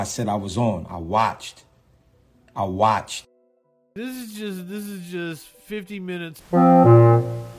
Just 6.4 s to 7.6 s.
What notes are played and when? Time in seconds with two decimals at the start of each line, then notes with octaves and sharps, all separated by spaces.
6.53 F3 C4
6.85 A#2